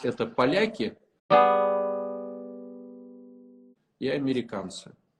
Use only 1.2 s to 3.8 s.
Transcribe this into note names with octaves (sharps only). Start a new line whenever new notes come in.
G3 B3 G#4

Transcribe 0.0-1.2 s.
Это поляки